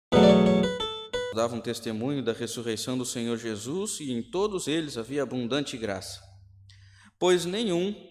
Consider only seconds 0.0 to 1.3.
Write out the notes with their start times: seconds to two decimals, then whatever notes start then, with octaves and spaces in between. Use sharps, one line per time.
0.12 E2 B2 F#3 A3 B4
0.23 D5
0.29 C#5
0.46 C#5
0.63 B4
0.80 A4
1.14 B4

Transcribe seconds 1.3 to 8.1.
davam testemunho da ressurreição do Senhor Jesus e em todos eles havia abundante graça. Pois nenhum